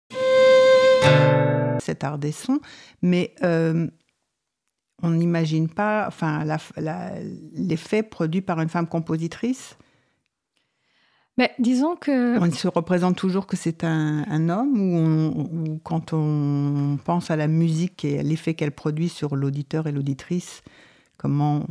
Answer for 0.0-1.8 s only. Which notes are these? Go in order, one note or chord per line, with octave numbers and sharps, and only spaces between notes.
C5
B2 D3 A3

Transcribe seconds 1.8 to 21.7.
cet art des sons, mais euh, on n'imagine pas enfin, l'effet produit par une femme compositrice. Mais disons que... On se représente toujours que c'est un, homme ou, ou, quand on pense à la musique et à l'effet qu'elle produit sur l'auditeur et l'auditrice, comment